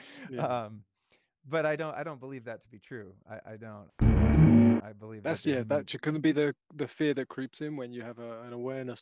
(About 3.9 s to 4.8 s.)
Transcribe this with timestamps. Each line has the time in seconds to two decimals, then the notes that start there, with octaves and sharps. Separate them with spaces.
4.01 G1 D2 A2
4.16 D2 G#2
4.33 D1 D2 D#3 E3
4.45 G#2 A#3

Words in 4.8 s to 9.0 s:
I believe that's that yeah. That couldn't be the the fear that creeps in when you have a, an awareness